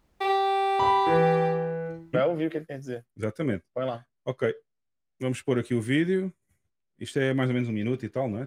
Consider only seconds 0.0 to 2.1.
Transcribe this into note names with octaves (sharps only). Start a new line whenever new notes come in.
G4
B5
E3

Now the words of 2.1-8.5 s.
vai ouvir o que ele tem a dizer. Exatamente. Põe lá. Ok. Vamos pôr aqui o vídeo. Isto é mais ou menos um minuto e tal, não é?